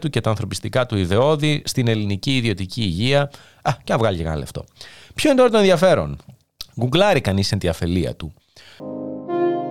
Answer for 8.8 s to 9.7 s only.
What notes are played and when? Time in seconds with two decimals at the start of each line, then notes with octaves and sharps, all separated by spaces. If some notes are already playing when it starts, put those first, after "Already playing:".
Already playing: G2 D3 G#3 C4 D#4
9.27 C3 D#3 G#3 D#4 F4